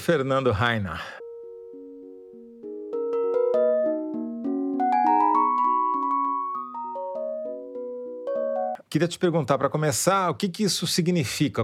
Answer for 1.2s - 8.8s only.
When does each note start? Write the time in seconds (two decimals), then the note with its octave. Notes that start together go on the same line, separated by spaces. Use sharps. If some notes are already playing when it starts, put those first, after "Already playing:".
Already playing: A#4
1.43 F#4
1.73 C#4
2.03 F#4
2.33 A#3
2.63 D#4 G#4
2.93 C#4 A#4
3.13 A#4
3.24 F#4
3.34 B4
3.54 A#3 D#5
3.84 D#4 F#4
4.14 A#3
4.44 C#4 F#4
4.73 B3
4.80 F#5
4.92 G#5
5.04 D#4 G#4 A#5
5.20 B5
5.34 B3 C#6
5.58 B5
5.64 D#4 F#4 C#6
5.94 C#4 C#6
6.03 B5
6.11 C#6
6.25 F#4 C#6
6.55 B3 D#6
6.74 A#5
6.84 F#4
6.95 C#5
7.15 A#3 D#5
7.45 C#4 F#4 B4
7.75 B3 B4
8.06 D#4 F#4
8.27 C#5
8.35 A#3 D#5
8.56 F#5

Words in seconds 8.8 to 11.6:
Queria te perguntar, para começar, o que, que isso significa?